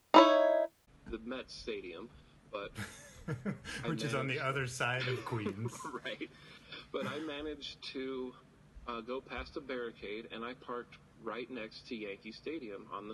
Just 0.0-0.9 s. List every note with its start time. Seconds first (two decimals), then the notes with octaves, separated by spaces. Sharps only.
0.14 D#4 E4 C#5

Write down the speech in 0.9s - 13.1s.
the Mets Stadium, but Which is on the other side of Queens. right. But I managed to uh, go past a barricade, and I parked right next to Yankee Stadium on the